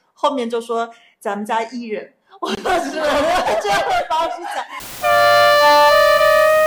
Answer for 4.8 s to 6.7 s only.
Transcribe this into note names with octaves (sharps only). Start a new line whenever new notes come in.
D5 F5
A5
D#5
D5 D#5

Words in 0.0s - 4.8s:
后面就说咱们家艺人， 我当时这样的方式讲，